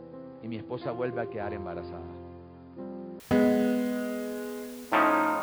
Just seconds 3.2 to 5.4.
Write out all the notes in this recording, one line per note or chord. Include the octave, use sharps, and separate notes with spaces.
G#3 B3
A2 F3 C#4 D#4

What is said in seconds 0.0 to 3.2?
y mi esposa vuelve a quedar embarazada.